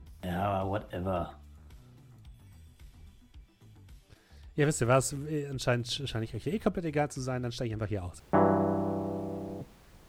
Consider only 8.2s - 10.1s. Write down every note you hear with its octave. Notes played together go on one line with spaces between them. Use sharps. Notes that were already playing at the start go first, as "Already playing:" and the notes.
G2 E3 F#3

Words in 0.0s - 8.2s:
Ja, whatever. Ja, wisst ihr was? Anscheinend scheine ich euch eh komplett egal zu sein, dann steige ich einfach hier aus,